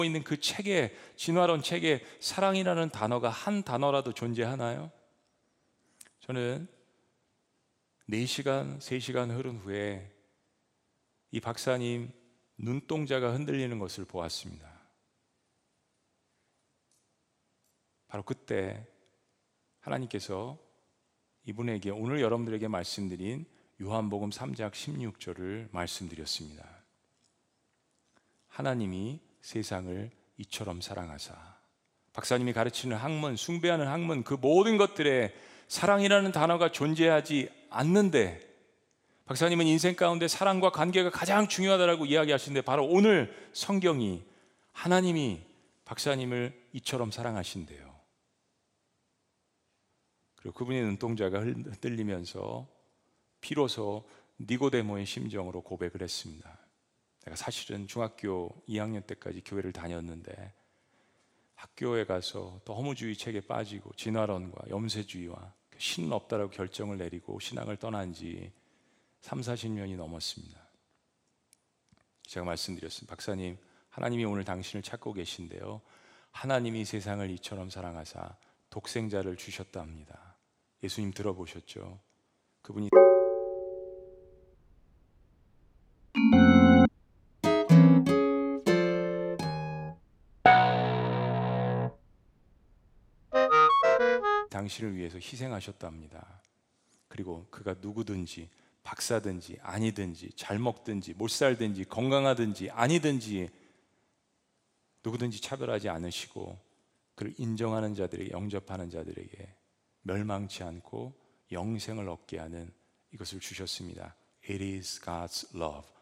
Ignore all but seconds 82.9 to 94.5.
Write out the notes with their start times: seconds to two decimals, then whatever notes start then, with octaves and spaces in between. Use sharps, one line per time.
82.93 F#4 G4 A4 C#5 G5
86.15 A3 A#3 C#4
86.32 F2 C4 F#5
87.44 D#4 G#4 E5
87.69 E3 F#3 A#3 C4 C#4
88.06 C#4 G#4
88.66 F3 F4 A4 C5 D5
89.39 D#2 G#5
90.46 B1 F#5
93.34 C4 D#5
93.49 A#4 D#6
93.69 C#6
93.83 A#4 C5 E5
93.99 A#3 B4
94.21 G#4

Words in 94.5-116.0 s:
당신을 위해서 희생하셨답니다. 그리고 그가 누구든지 박사든지 아니든지 잘 먹든지 못 살든지 건강하든지 아니든지 누구든지 차별하지 않으시고 그를 인정하는 자들에게 영접하는 자들에게 멸망치 않고 영생을 얻게 하는 이것을 주셨습니다. It is God's love.